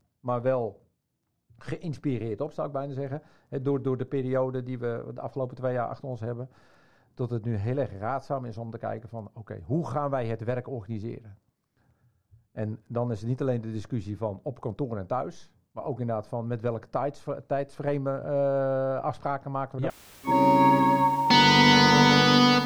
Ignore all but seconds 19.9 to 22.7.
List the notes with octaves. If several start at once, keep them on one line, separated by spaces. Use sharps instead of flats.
C2 C#3 C#5 A#5
G1 D3 A#3 B3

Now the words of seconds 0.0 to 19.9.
maar wel geïnspireerd op, zou ik bijna zeggen. Hè, door, door de periode die we de afgelopen twee jaar achter ons hebben. Dat het nu heel erg raadzaam is om te kijken van, oké, hoe gaan wij het werk organiseren? En dan is het niet alleen de discussie van op kantoor en thuis, maar ook inderdaad van met welke tijds, tijdsframe eh, afspraken maken we Ja.